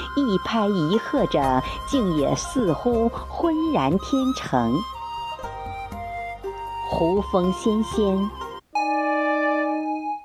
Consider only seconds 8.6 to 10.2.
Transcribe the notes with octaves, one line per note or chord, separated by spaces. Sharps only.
D#4 D5 G#5